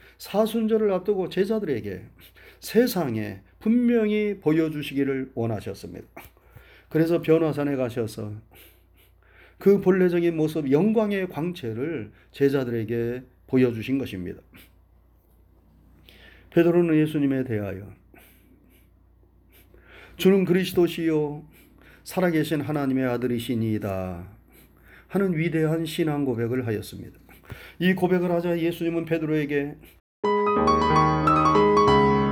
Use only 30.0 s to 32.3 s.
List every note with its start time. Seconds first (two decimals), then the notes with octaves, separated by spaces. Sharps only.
30.24 G#3 B5
30.46 D#6
30.56 D#2
30.67 C#6
30.81 B5
30.90 D#3
30.96 C#6
31.22 D#4 E6
31.36 D#6
31.45 C#6
31.55 G#3 B5
31.77 C#6
31.87 C#2 B5